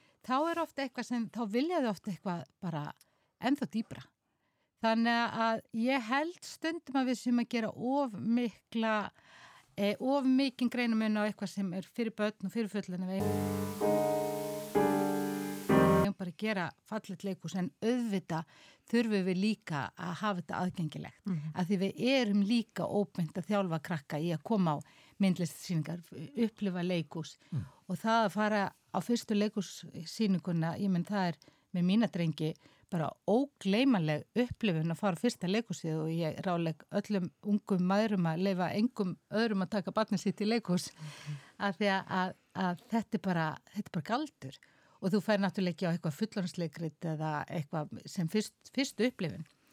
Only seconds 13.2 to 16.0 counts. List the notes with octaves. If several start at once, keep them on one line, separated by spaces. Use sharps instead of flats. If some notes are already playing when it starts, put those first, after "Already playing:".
Already playing: G2 D3 G#3
D3 G#3 D#4
D3 G3 D4 G#4
F2 D#3 G3 C4 G4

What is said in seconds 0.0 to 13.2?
þá er ofta eitthvað sem, þá viljaði ofta eitthvað bara ennþá dýbra. Þannig að ég held stundum að við sem að gera of mikla e, of mikinn greinum inn á eitthvað sem er fyrir börn og fyrir fullin við